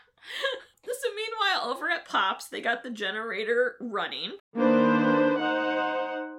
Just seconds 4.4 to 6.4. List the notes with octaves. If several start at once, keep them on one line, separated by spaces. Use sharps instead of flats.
D#3 A#3 D4 B4 C5
D#4 C5 F#5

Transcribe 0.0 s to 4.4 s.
Meanwhile, over at Pops, they got the generator running.